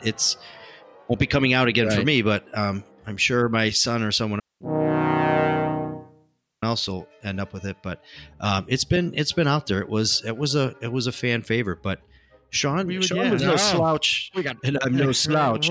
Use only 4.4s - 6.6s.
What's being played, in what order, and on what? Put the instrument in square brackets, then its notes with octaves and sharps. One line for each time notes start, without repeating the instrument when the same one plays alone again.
[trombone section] F#2 B2 D#3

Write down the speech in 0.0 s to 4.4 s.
It's won't be coming out again for me, but um, I'm sure my son or someone